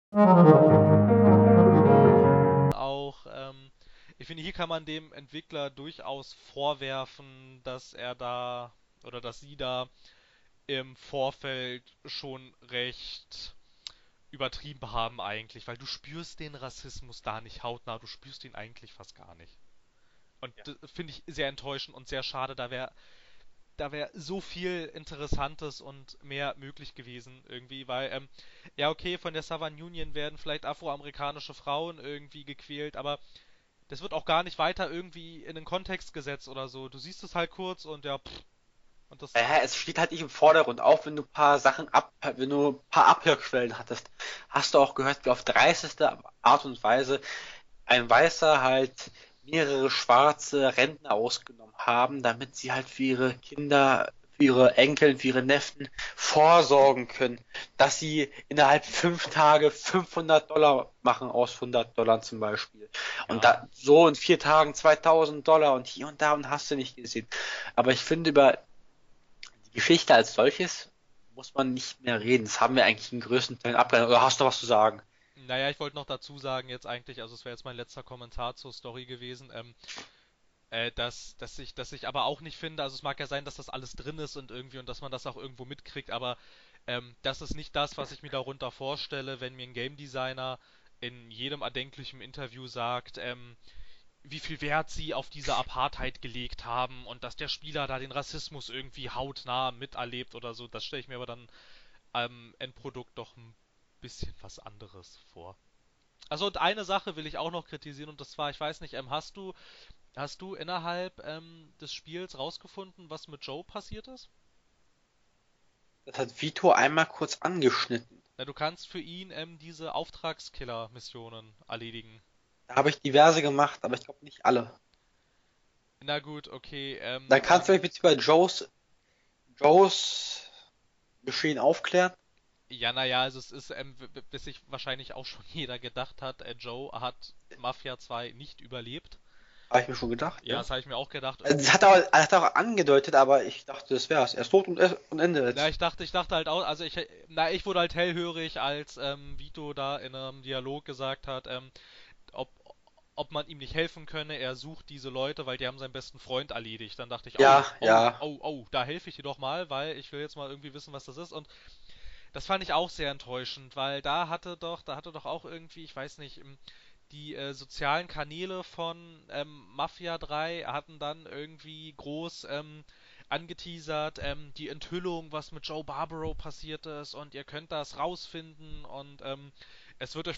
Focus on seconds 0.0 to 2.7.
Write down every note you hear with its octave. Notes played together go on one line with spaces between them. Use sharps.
G#3
F#3
F3
D#3
C#3 D#4
G#2 D#3
G#2 D#3
A#3
G#3
G#2 F#3
A#3
F3
D#3 F#3
C#3
A#3
F#2
C#3
C#3